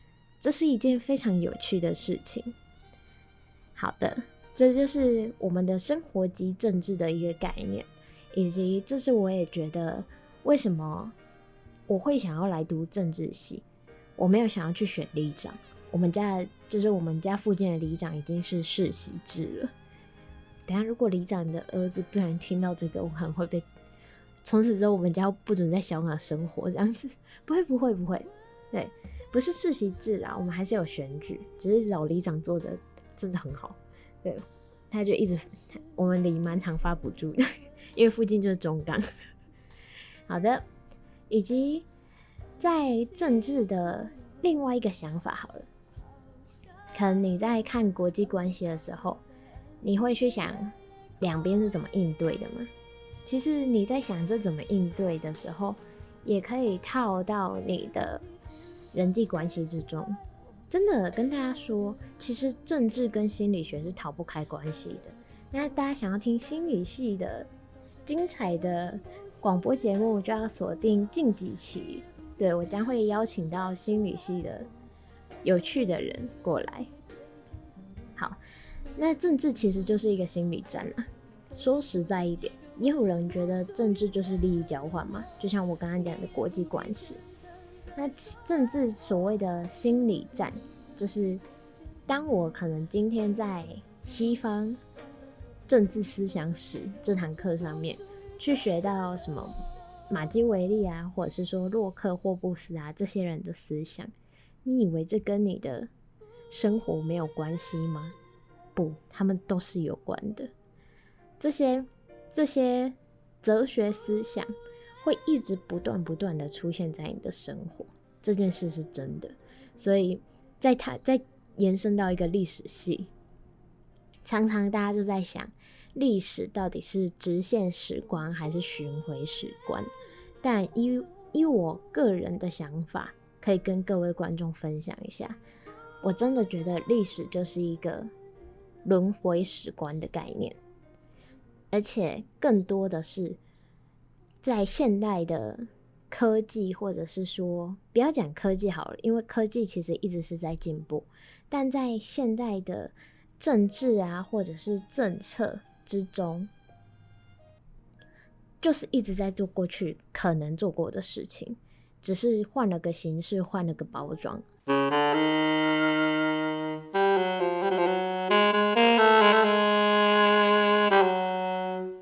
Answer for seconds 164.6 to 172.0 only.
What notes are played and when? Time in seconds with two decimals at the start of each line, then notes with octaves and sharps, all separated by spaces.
164.68 C#3
164.90 D3
165.14 D#3
166.94 G3
167.17 F#3
167.40 F3
167.62 G3
167.71 F#3
167.78 F3
167.86 F#3
168.30 G#3
168.53 G#3
168.76 A#3
168.98 A3
169.21 G#3
169.33 A3
169.44 G#3
170.90 G3
171.02 F#3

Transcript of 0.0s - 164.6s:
这是一件非常有趣的事情。好的。这就是我们的生活及政治的一个概念，以及这是我也觉得为什么我会想要来读政治系。我没有想要去选里长，我们家就是我们家附近的里长已经是世袭制了。等下如果里长的儿子不然听到这个，我可能会被从此之后我们家不准在小港生活这样子。不会不会不会，对，不是世袭制啦，我们还是有选举，只是老里长做的真的很好。对，他就一直，我们里蛮常发补助的，因为附近就是中港。好的，以及在政治的另外一个想法，好了，可能你在看国际关系的时候，你会去想两边是怎么应对的吗？其实你在想这怎么应对的时候，也可以套到你的人际关系之中。真的跟大家说，其实政治跟心理学是逃不开关系的。那大家想要听心理系的精彩的广播节目，就要锁定近几期。对，我将会邀请到心理系的有趣的人过来。好，那政治其实就是一个心理战啊。说实在一点，也有人觉得政治就是利益交换嘛，就像我刚刚讲的国际关系。那政治所谓的心理战，就是当我可能今天在西方政治思想史这堂课上面去学到什么马基维利啊，或者是说洛克、霍布斯啊这些人的思想，你以为这跟你的生活没有关系吗？不，他们都是有关的。这些这些哲学思想。会一直不断不断的出现在你的生活，这件事是真的。所以，在它在延伸到一个历史系，常常大家就在想，历史到底是直线史观还是巡回史观？但依依我个人的想法，可以跟各位观众分享一下，我真的觉得历史就是一个轮回史观的概念，而且更多的是。在现代的科技，或者是说，不要讲科技好了，因为科技其实一直是在进步。但在现代的政治啊，或者是政策之中，就是一直在做过去可能做过的事情，只是换了个形式，换了个包装。